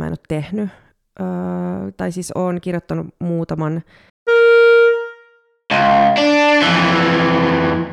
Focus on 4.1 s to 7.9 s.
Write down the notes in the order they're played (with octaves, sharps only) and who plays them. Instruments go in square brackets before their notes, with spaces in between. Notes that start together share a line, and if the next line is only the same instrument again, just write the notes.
[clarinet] A#4
[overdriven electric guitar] C#2
D4
F2 E3